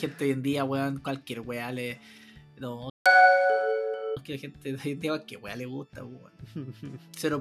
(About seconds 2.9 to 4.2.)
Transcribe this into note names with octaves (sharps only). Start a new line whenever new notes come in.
C#5 F#5 F#6
A4
A4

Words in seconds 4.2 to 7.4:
es que la gente en día cualquier weá le gusta, weón. Cero